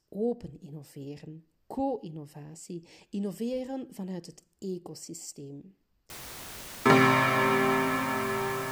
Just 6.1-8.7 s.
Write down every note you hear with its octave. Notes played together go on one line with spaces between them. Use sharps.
A1 C3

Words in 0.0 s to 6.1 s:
open innoveren, co-innovatie, innoveren vanuit het ecosysteem.